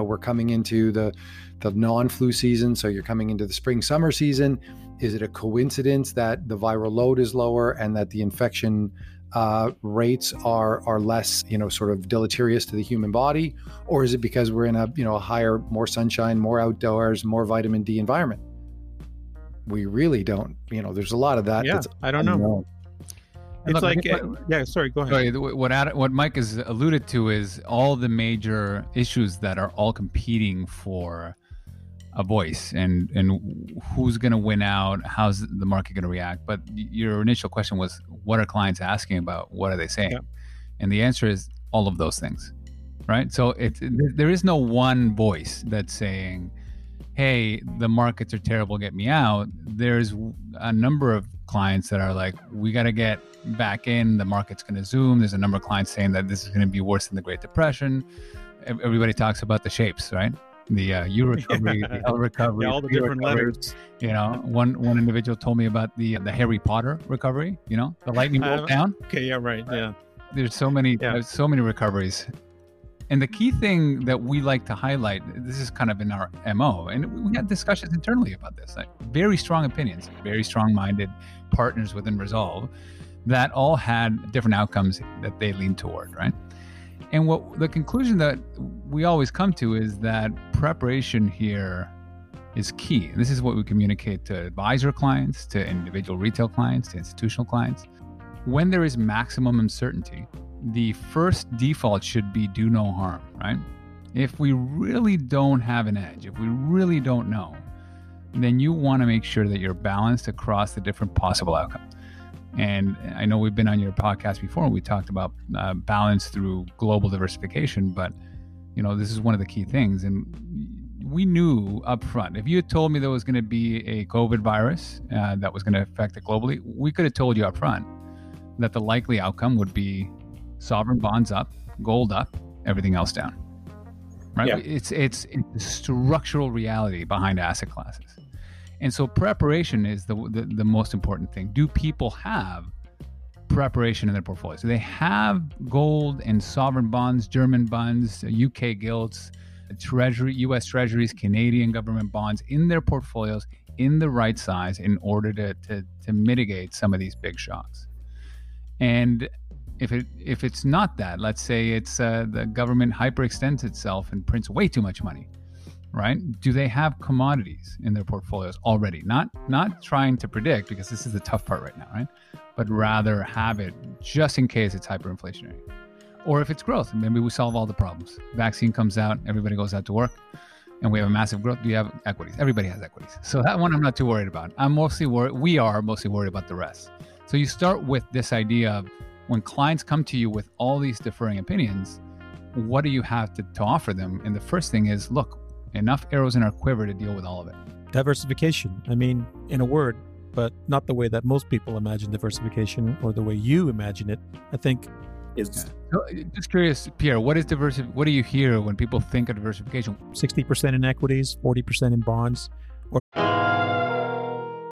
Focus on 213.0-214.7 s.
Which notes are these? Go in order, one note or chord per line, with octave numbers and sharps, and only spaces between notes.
G#2 B2 E3 G#3 G#4 F5
A#4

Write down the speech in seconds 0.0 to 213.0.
we're coming into the the non-flu season, so you're coming into the spring summer season. Is it a coincidence that the viral load is lower and that the infection uh, rates are are less, you know, sort of deleterious to the human body, or is it because we're in a you know a higher, more sunshine, more outdoors, more vitamin D environment? We really don't. You know, there's a lot of that. Yeah, I don't unknown. know. It's look, like, what, uh, yeah. Sorry, go ahead. Sorry, what Ad, what Mike has alluded to is all the major issues that are all competing for a voice, and and who's going to win out? How's the market going to react? But your initial question was, what are clients asking about? What are they saying? Yeah. And the answer is all of those things, right? So it there is no one voice that's saying hey, the markets are terrible, get me out, there's a number of clients that are like, we got to get back in, the market's going to zoom. There's a number of clients saying that this is going to be worse than the Great Depression. Everybody talks about the shapes, right? The uh, U recovery, the L recovery, yeah, all the different recovery. letters. You know, one one individual told me about the the Harry Potter recovery. You know, the lightning bolt Uh, down. Okay, yeah, right. Yeah. There's so many, Yeah. there's so many recoveries. And the key thing that we like to highlight, this is kind of in our MO, and we had mm-hmm. discussions internally about this. Like very strong opinions, very strong-minded partners within Resolve that all had different outcomes that they lean toward, right? And what the conclusion that we always come to is that preparation here is key. This is what we communicate to advisor clients, to individual retail clients, to institutional clients. When there is maximum uncertainty, the first default should be do no harm, right? If we really don't have an edge, if we really don't know, then you want to make sure that you're balanced across the different possible outcomes. And I know we've been on your podcast before. We talked about uh, balance through global diversification, but you know this is one of the key things. And we knew up front if you had told me there was going to be a COVID virus uh, that was going to affect it globally, we could have told you up front that the likely outcome would be sovereign bonds up, gold up, everything else down. Right? Yeah. It's it's it's the structural reality behind asset classes. And so preparation is the, the the most important thing. Do people have preparation in their portfolios? Do they have gold and sovereign bonds, German bonds, UK gilts, treasury, US treasuries, Canadian government bonds in their portfolios in the right size in order to to, to mitigate some of these big shocks? And if it if it's not that, let's say it's uh, the government hyperextends itself and prints way too much money, right? Do they have commodities in their portfolios already? Not not trying to predict because this is the tough part right now, right? But rather have it just in case it's hyperinflationary. Or if it's growth, maybe we solve all the problems. Vaccine comes out, everybody goes out to work, and we have a massive growth. Do you have equities? Everybody has equities. So that one I'm not too worried about. I'm mostly worried. We are mostly worried about the rest. So you start with this idea of when clients come to you with all these differing opinions, what do you have to, to offer them? And the first thing is, look, enough arrows in our quiver to deal with all of it. Diversification. I mean, in a word, but not the way that most people imagine diversification or the way you imagine it. I think is So, uh, just curious, Pierre, what is diversity? What do you hear when people think of diversification? 60% in equities, 40% in bonds, or